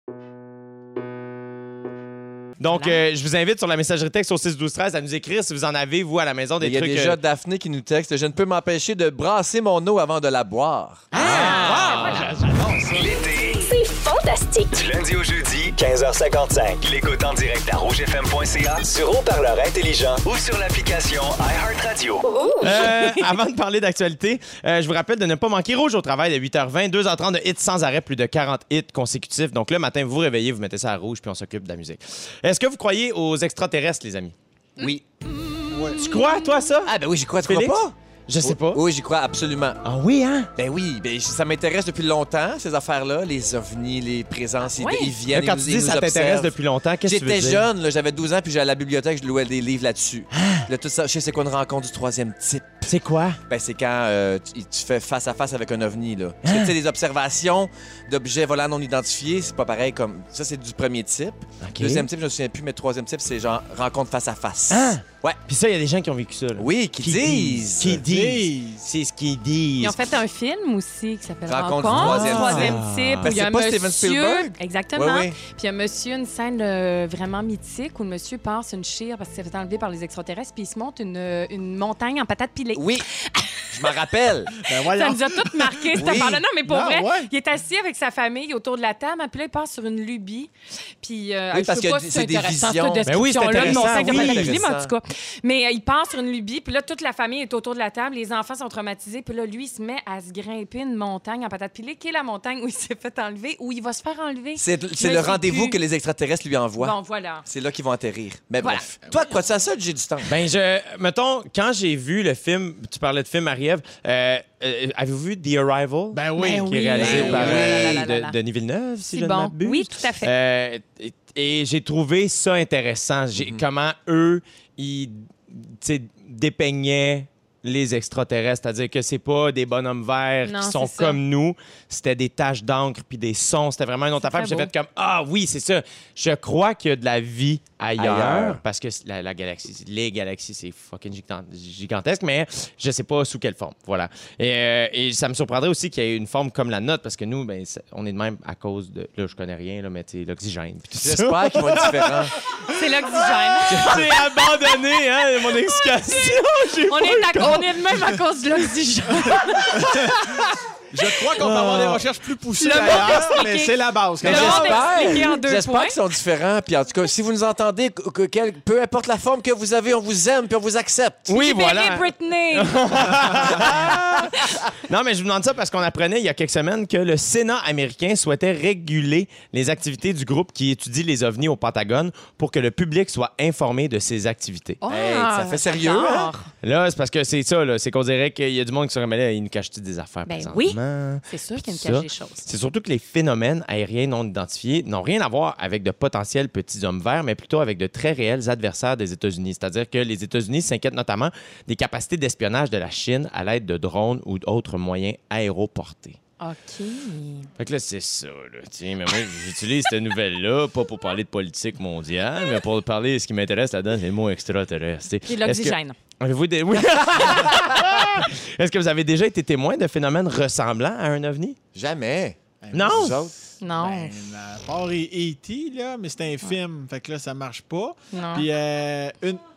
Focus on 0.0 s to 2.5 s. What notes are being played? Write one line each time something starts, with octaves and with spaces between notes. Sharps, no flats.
B2
B2
B2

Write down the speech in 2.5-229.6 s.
Donc, euh, je vous invite sur la messagerie texte au 6 12 13 à nous écrire si vous en avez, vous, à la maison, des Il y a trucs. déjà euh, Daphné qui nous texte Je ne peux m'empêcher de brasser mon eau avant de la boire. Ah, j'adore ça. L'été, C'est fantastique. du lundi au jeudi, 15h55. L'écoute en direct à rougefm.ca, sur haut-parleur intelligent ou sur l'application iHeartRadio. Euh, avant de parler d'actualité, euh, je vous rappelle de ne pas manquer Rouge au travail de 8h20, 2h30 de hits sans arrêt, plus de 40 hits consécutifs. Donc le matin, vous vous réveillez, vous mettez ça à rouge, puis on s'occupe de la musique. Est-ce que vous croyez aux extraterrestres, les amis? Oui. Tu crois, toi, ça? Ah, ben oui, j'y crois, tu crois Félix? pas? Je sais pas. Oui, j'y crois absolument. Ah oui, hein? Ben oui, ben, ça m'intéresse depuis longtemps, ces affaires-là, les ovnis, les présences, ils, ouais? ils viennent, Quand ils, tu dis ils ça t'intéresse observent. depuis longtemps, qu'est-ce que tu veux J'étais dire? jeune, là, j'avais 12 ans, puis j'allais à la bibliothèque, je louais des livres là-dessus. Ah! Là, tout ça, je sais c'est quoi une rencontre du troisième type. C'est quoi? Ben, c'est quand euh, tu, tu fais face à face avec un ovni, là. Parce que, Hein? tu sais, les observations d'objets volants non identifiés, c'est pas pareil comme... Ça, c'est du premier type. OK. Deuxième type, je me souviens plus, mais troisième type, c'est genre rencontre face à face. Hein? Ouais. Puis ça, il y a des gens qui ont vécu ça. là. Oui, qui, disent. Qui disent. C'est ce qu'ils disent. Ils ont fait un film aussi qui s'appelle Rencontre Rencontre, du troisième troisième type. type. Ben, il y a c'est un pas Steven monsieur- Spielberg? Exactement. Oui, oui. Puis il y a un monsieur, une scène euh, vraiment mythique où le monsieur passe une chire parce qu'il s'est fait enlever par les extraterrestres, puis il se monte une, une montagne en patates pilées. Oui, je m'en rappelle. Ben Ça nous a toutes marqué, cette Oui. affaire-là. Non, mais pour Non, vrai, ouais. il est assis avec sa famille autour de la table, puis là, il passe sur une lubie. Puis, euh, Oui, je parce sais que pas si c'est des intéressant, visions. cette Ben oui, c'est description-là de mon sac de oui. mais en Intéressant. tout cas. Mais euh, il passe sur une lubie, puis là, toute la famille est autour de la table, les enfants sont traumatisés, puis là, lui, il se met à se grimper une montagne en patates pilées, qui est la montagne où il s'est fait enlever, où il va se faire enlever. C'est le rendez-vous que les extraterrestres lui envoient. Bon, voilà. C'est là qu'ils vont atterrir. Mais Voilà. bref. Toi, crois-tu à ça, j'ai du temps? Ben, je. Mettons, quand j'ai vu le film, tu parlais de film, Marie-Ève, euh, euh, avez-vous vu The Arrival? Ben oui. Ben qui est réalisé Ben par oui. euh, là, là. de- Denis Villeneuve, si je ne bon. m'abuse. Oui, tout à fait. Euh, et et j'ai trouvé ça intéressant. J'ai, Comment eux, ils dépeignaient les extraterrestres, c'est-à-dire que c'est pas des bonhommes verts Non, qui sont c'est comme nous, c'était des taches d'encre puis des sons, c'était vraiment une autre C'est affaire. J'ai fait comme ah oui, c'est ça. Je crois qu'il y a de la vie ailleurs, Ailleurs. parce que la, la galaxie, les galaxies, c'est fucking gigan- gigantesque, mais je sais pas sous quelle forme. Voilà. Et, euh, et ça me surprendrait aussi qu'il y ait une forme comme la nôtre, parce que nous, ben, c'est- on est de même à cause de. Là, je connais rien, là, mais tu sais, l'oxygène. J'espère qu'ils vont être différents. C'est l'oxygène. J'ai abandonné, hein, mon explication. On, est à- on est de même à cause de l'oxygène. Je crois qu'on peut avoir des recherches plus poussées mais c'est la base. Quand même. J'espère qu'ils sont différents. Puis en tout cas, si vous nous entendez, que- que- quel- peu importe la forme que vous avez, on vous aime puis on vous accepte. Oui, Libérez voilà. Britney. Non, mais je vous demande ça parce qu'on apprenait il y a quelques semaines que le Sénat américain souhaitait réguler les activités du groupe qui étudie les ovnis au Pentagone pour que le public soit informé de ces activités. Hey, ça fait sérieux, hein? Là, c'est parce que c'est ça, là. C'est qu'on dirait qu'il y a du monde qui se remet là, ils nous cachent des affaires. Ben C'est sûr qu'il y a Ça. une cache des choses. C'est surtout que les phénomènes aériens non identifiés n'ont rien à voir avec de potentiels petits hommes verts, mais plutôt avec de très réels adversaires des États-Unis. C'est-à-dire que les États-Unis s'inquiètent notamment des capacités d'espionnage de la Chine à l'aide de drones ou d'autres moyens aéroportés. OK. Fait que là, c'est ça, là. Tiens, mais moi, j'utilise cette nouvelle-là, pas pour parler de politique mondiale, mais pour parler, ce qui m'intéresse là-dedans, c'est le mot extraterrestre. Que- l'oxygène. Avez-vous des... oui. Est-ce que vous avez déjà été témoin de phénomènes ressemblants à un ovni? Jamais. Non! Vous autres? Non. Ben, à part E.T., là, mais c'est un film, fait que là, ça marche pas. non. Puis euh, une,